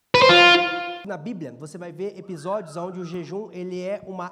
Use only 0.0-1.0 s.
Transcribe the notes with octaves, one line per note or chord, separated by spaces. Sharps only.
B4
C5
F4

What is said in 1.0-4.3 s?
na Bíblia você vai ver episódios onde o jejum ele é uma